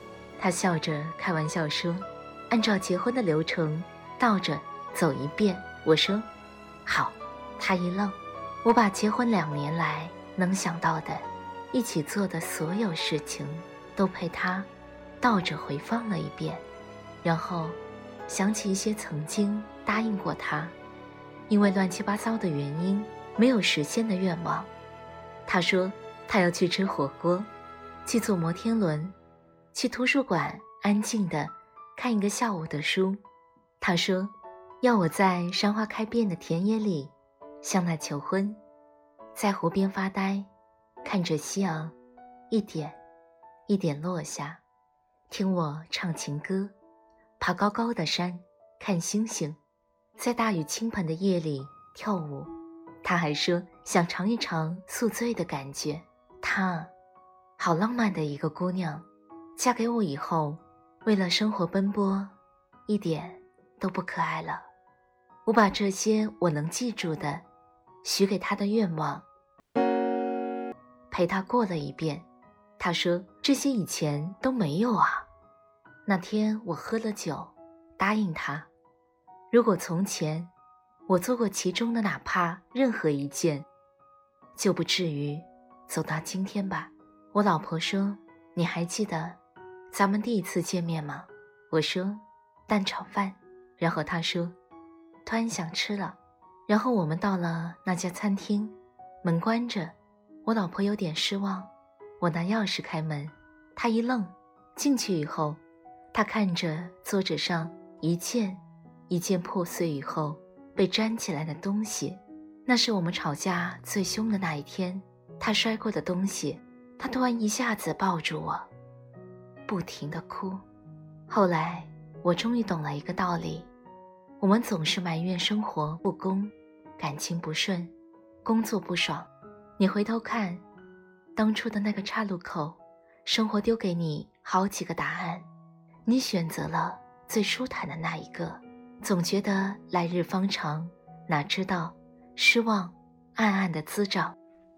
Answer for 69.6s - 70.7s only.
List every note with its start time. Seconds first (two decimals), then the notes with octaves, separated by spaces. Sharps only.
69.75 A#3 C#4 F#4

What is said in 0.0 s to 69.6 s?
她笑着开玩笑说：“按照结婚的流程，倒着走一遍。”我说：“好。”他一愣。我把结婚两年来能想到的，一起做的所有事情，都陪他倒着回放了一遍，然后想起一些曾经答应过他，因为乱七八糟的原因。没有实现的愿望，他说他要去吃火锅，去坐摩天轮，去图书馆安静的看一个下午的书。他说要我在山花开遍的田野里向他求婚，在湖边发呆，看着夕阳一点一点落下，听我唱情歌，爬高高的山看星星，在大雨倾盆的夜里跳舞。他还说想尝一尝宿醉的感觉。她，好浪漫的一个姑娘，嫁给我以后，为了生活奔波，一点都不可爱了。我把这些我能记住的，许给他的愿望，